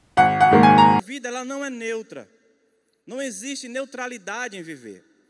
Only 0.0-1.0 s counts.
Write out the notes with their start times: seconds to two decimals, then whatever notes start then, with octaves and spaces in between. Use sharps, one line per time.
0.17 G#1 F#5
0.40 F#5
0.51 G#2 D#3 A#3
0.63 G#5
0.78 A#5